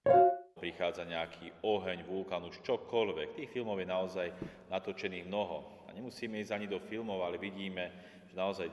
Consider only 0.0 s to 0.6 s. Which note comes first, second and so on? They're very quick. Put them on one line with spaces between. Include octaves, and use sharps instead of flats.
C#5 F5 F#4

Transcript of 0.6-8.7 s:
prichádza nejaký oheň, vulkán, už čokoľvek. Tých filmov je naozaj natočených mnoho. A nemusíme ísť ani do filmov, ale vidíme, že naozaj